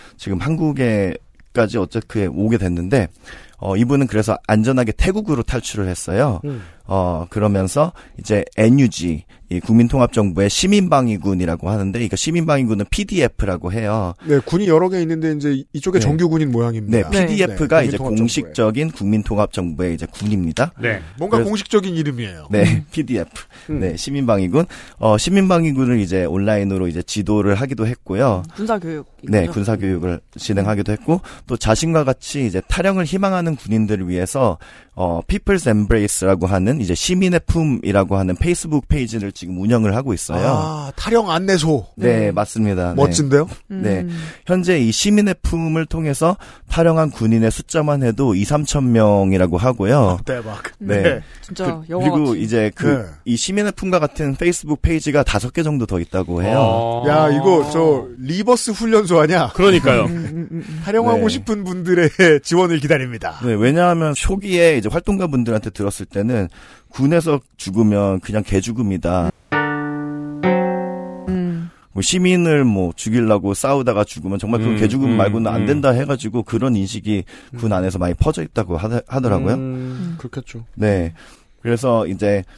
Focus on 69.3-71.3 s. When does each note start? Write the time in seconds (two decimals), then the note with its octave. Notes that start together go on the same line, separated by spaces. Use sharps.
69.52 D3 D4 A4 A#4
70.43 F#3 C4 C5 G5